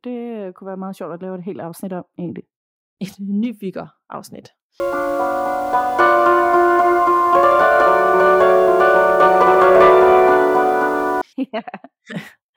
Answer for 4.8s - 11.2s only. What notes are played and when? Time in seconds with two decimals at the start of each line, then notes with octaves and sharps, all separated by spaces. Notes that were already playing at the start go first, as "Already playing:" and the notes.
Already playing: F4 C#5 F5
4.93 D4
5.19 B3
5.46 D4
5.73 B3
5.99 F4 D5 F#5
6.26 F4
6.53 F4
6.79 F4
7.07 F4
7.32 F4 C#5
7.43 D5
7.51 F5
7.59 A3 D5 F#5
7.80 D5 F#5
7.86 F#3
8.13 F#3
8.19 D5 F#5
8.40 A3 C#5 F5
8.67 F4
8.80 D5 F#5
8.94 F#3
9.20 F#3 D5 F#5
9.40 B4 D5
9.47 F#3
9.54 D5
9.61 C#5 F5
9.75 A3
9.80 B4 D5
10.01 B3
10.28 D4
10.55 B3
10.81 D4